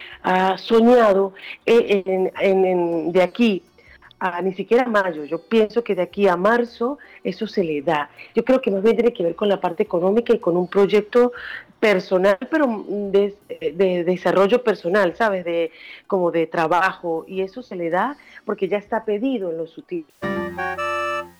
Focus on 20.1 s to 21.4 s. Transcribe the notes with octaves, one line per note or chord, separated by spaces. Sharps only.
C#2 G3 D5 A#6
F2
F#4 C#5 G5
D5 E6